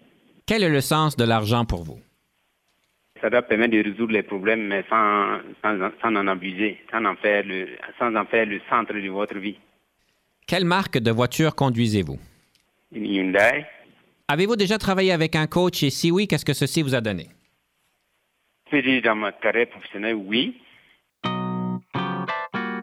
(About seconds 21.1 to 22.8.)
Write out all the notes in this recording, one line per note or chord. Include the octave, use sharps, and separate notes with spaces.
B1 F#3 D#5
C#3 F3 F#3 B3 G4
B4 C5 D5 E5 A5
G3 A#3 F4 F#4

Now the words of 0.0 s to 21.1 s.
Quel est le sens de l'argent pour vous? Ça doit permettre de résoudre les problèmes, mais sans, sans, en abuser, sans en, faire le, sans en faire le centre de votre vie. Quelle marque de voiture conduisez-vous? Une Hyundai. Avez-vous déjà travaillé avec un coach et si oui, qu'est-ce que ceci vous a donné? Dans ma carrière professionnelle, oui.